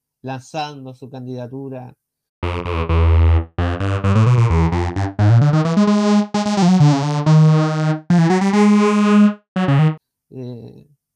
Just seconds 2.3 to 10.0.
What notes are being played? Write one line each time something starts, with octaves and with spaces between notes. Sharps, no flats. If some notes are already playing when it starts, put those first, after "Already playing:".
F2
F2
E2
E2
F2
G2
G2
A2
B2
A#2
E2
F2
G2
G#2
A#2
D3
D#3
E3
G#3
G#3
G#3
G#3
G3
F3
F#3
D3
C#3
D3
D#3
F3
E3
F#3
G3
G#3
F#3
C#3
D#3